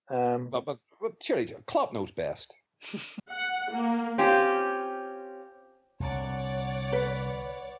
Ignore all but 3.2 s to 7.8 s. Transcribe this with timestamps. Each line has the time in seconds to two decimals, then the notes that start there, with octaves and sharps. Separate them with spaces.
3.31 F#5
3.71 A#3
4.18 C4 C#4 F4 G4
6.00 C2 D3 C#5 D5 F#5
6.92 B4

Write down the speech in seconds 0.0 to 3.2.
Um, but, but, but surely Klopp knows best.